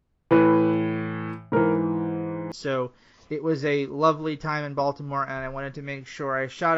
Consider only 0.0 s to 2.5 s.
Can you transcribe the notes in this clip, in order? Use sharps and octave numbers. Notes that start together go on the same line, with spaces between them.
A2 E3 B4
G#2 E3 A#4